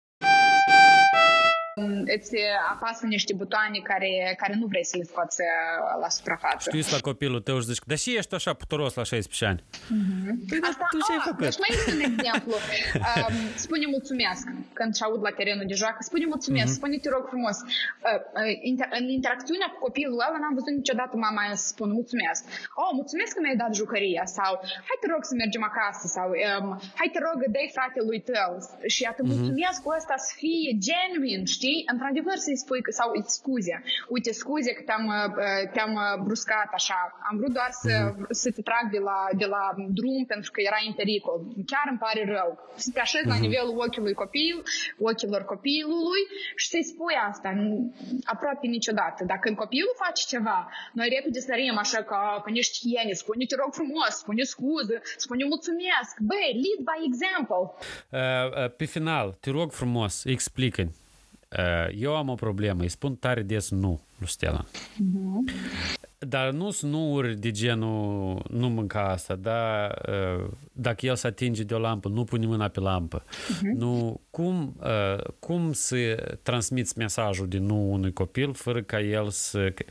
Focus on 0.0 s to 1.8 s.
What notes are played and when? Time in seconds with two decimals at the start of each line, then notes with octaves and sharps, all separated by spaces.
0.24 G5
0.69 G5
1.15 E5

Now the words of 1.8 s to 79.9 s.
um, îți apasă niște butoane care, care nu vrei să le scoți uh, la suprafață. Știți la copilul tău și zici, deși ești așa puturos la 16 ani. Mm-hmm. Păi, Asta, tu ce ai făcut? Deci mai este un exemplu. Um, spune mulțumesc când și aud la terenul de joacă. Spune mulțumesc, mm-hmm. spune te rog frumos. Uh, uh, inter- în interacțiunea cu copilul ăla n-am văzut niciodată mama să spun mulțumesc. Oh, mulțumesc că mi-ai dat jucăria sau hai te rog să mergem acasă sau um, hai te rog dai fratelui tău și atât mm-hmm. mulțumesc cu ăsta să fie genuine, știi? Într-adevăr să-i spui că, sau îți scuze. Uite, scuze că te-am, uh, te-am uh, bruscat așa. Am vrut doar să, mm-hmm. să te trag de la, de la drum pentru că era în pericol. Chiar îmi pare rău. Să te așezi uh-huh. la mhm. nivelul ochiului copil, ochilor copilului și să-i spui asta aproape niciodată. Dacă copilul face ceva, noi repede sărim așa ca, ca niște hiene, spune te rog frumos, spune scuză, spune mulțumesc. Băi, lead by example. Uh, uh, pe final, te rog frumos, explică uh, eu am o problemă, îi spun tare des nu lui Stella. Uh-huh. Dar nu sunt nuuri de genul nu mânca asta, da, dacă el se atinge de o lampă, nu pune mâna pe lampă. Uh-huh. Nu, cum, cum să transmiți mesajul de nu unui copil fără ca el să...